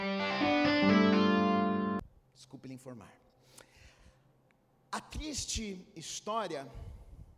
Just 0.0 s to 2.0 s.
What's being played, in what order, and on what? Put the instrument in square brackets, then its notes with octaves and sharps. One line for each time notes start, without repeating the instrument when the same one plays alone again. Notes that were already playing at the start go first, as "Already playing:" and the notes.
Already playing: [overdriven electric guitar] G3
D4
C4
[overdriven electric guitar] B3 [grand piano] D4
[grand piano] C4 [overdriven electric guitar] D4
[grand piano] G3
[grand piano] A3 [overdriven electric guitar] E4
[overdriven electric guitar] F4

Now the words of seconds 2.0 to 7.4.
Desculpe lhe informar. A triste história